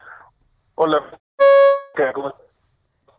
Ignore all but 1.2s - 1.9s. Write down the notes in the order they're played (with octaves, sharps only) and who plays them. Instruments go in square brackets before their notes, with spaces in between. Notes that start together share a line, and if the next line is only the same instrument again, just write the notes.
[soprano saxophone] C#5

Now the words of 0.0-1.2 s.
Hola,